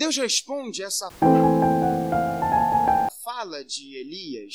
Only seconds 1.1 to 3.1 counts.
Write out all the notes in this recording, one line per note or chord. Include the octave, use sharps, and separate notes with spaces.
E3 A3 C4 G5
G#5
G5
F#5
F5
A5
G#5
A5
G#5
G5